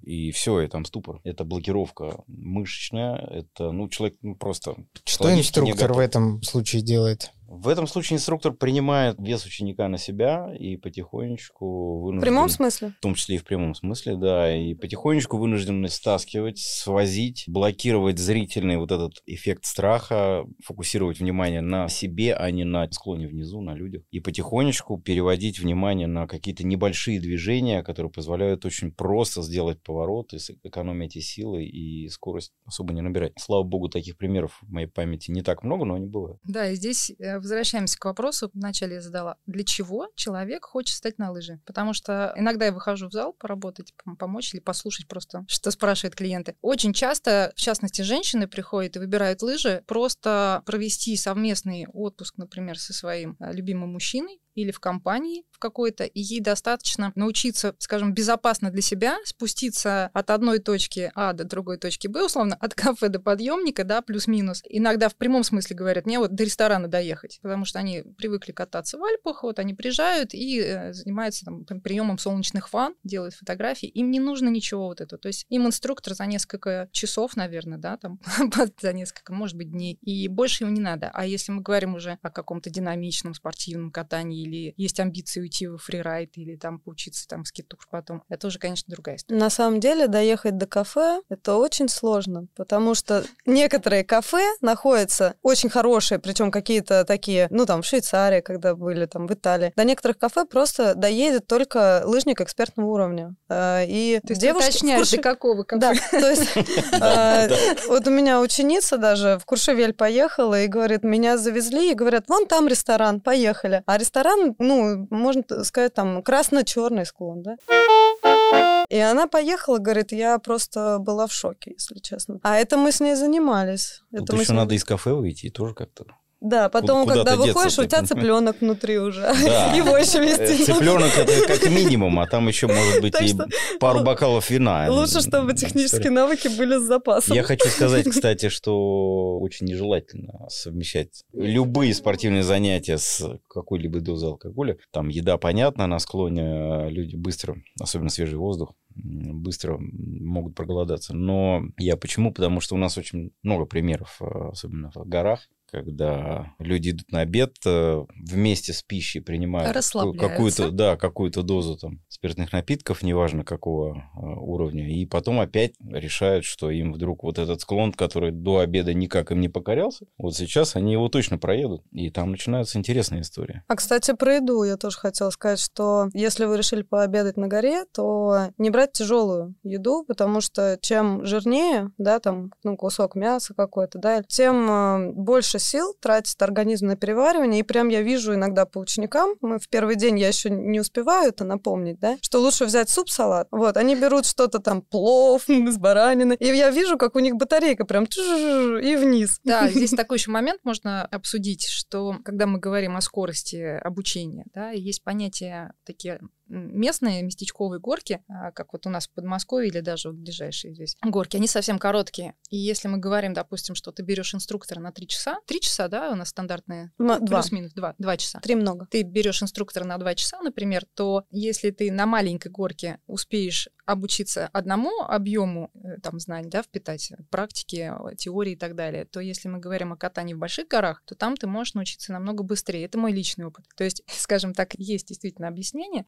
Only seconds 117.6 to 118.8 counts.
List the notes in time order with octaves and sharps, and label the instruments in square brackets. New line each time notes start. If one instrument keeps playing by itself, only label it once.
[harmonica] F4 A#4
A4
C#4 F4 A4
A3 C#4 F4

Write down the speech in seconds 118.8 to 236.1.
И она поехала, говорит, я просто была в шоке, если честно. А это мы с ней занимались. Тут Это мы с еще ней- надо из кафе выйти тоже как-то Да, потом, Куда- когда выходишь, у тебя цыпленок внутри уже. Да. Его еще Э, вести. Цыпленок это как минимум, а там еще может быть и пару бокалов вина. Лучше, чтобы технические навыки были с запасом. Я хочу сказать, кстати, что очень нежелательно совмещать любые спортивные занятия с какой-либо дозой алкоголя. Там еда, понятно, на склоне а люди быстро, особенно свежий воздух, быстро могут проголодаться. Но я почему? Потому что у нас очень много примеров, а, особенно в горах, когда люди идут на обед э, вместе с пищей принимают какую-то, да, какую-то дозу там спиртных напитков, неважно какого э, уровня, и потом опять решают, что им вдруг вот этот склон, который до обеда никак им не покорялся, вот сейчас они его точно проедут, и там начинается интересная история. А, кстати, про еду я тоже хотела сказать, что если вы решили пообедать на горе, то не брать тяжелую еду, потому что чем жирнее, да, там, ну, кусок мяса какой-то, да, тем э, больше сил тратит организм на переваривание. И прям я вижу иногда по ученикам, мы в первый день я еще не успеваю это напомнить, да, что лучше взять суп-салат. Вот, они берут что-то там, плов с бараниной, и я вижу, как у них батарейка прям и вниз. Да, здесь такой еще момент можно обсудить, что когда мы говорим о скорости обучения, да, есть понятия такие местные местечковые горки, а, как вот у нас в Подмосковье или даже вот ближайшие здесь горки, они совсем короткие. И если мы говорим, допустим, что ты берешь инструктора на 3 часа, 3 часа, да, у нас стандартные, Ну, два. плюс-минус 2, 2 часа. Три много. Ты берешь инструктора на 2 часа, например, то если ты на маленькой горке успеешь обучиться одному объему э, там знаний, да, впитать практики, э, теории и так далее, то если мы говорим о катании в больших горах, то там ты можешь научиться намного быстрее. Это мой личный опыт. То есть, скажем так, есть действительно объяснение.